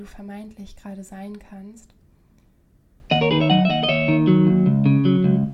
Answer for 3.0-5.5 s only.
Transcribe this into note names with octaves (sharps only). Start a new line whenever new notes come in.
D#2 D#5 F#5
A#4 C#5
D#3 G#4 B4
C#5 E5
F#3 D#5 F#5
E5
D#2 D#5 F#5
D#5
D#2 C#5 E5
D#3
F#3
D#2
C#2
C#3
F#3
C#2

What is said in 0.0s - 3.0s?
vermeintlich gerade sein kannst,